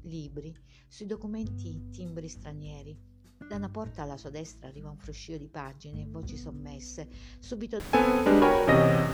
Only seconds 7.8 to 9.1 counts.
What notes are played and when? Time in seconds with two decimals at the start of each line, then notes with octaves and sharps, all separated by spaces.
7.93 B3 C4 A4 G#5
8.26 G3 G#3 D4 B4
8.42 F#4 A#4 C#5 G5 G#5 B5
8.67 E2 C3 C#4 D#5 A#6